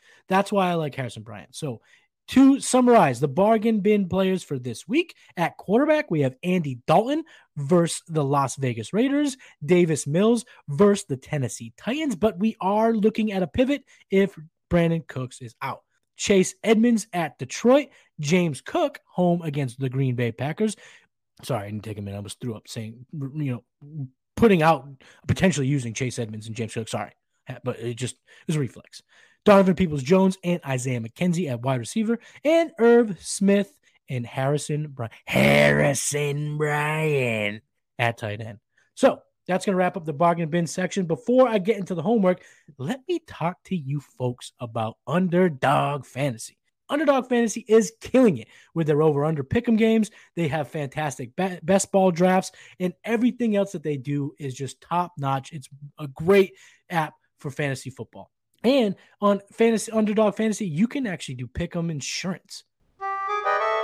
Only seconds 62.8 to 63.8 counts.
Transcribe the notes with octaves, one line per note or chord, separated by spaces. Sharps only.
G4
G#4 D6
G#4 B4 D5 D#5 G5
A4 E5 C#6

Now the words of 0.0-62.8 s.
That's why I like Harrison Bryant. So to summarize the bargain bin players for this week at quarterback, we have Andy Dalton versus the Las Vegas Raiders, Davis Mills versus the Tennessee Titans, but we are looking at a pivot if Brandin Cooks is out. Chase Edmonds at Detroit, James Cook home against the Green Bay Packers. Sorry, I didn't take a minute. I was threw up saying, you know, putting out potentially using Chase Edmonds and James Cook. Sorry, but it just was a reflex. Donovan Peoples Jones and Isaiah McKenzie at wide receiver, and Irv Smith and Harrison Bryant. Harrison Bryant at tight end. So that's going to wrap up the bargain bin section. Before I get into the homework, let me talk to you folks about Underdog Fantasy. Underdog Fantasy is killing it with their over under pick'em games. They have fantastic best ball drafts, and everything else that they do is just top notch. It's a great app for fantasy football. And on fantasy underdog fantasy, you can actually do pick 'em insurance,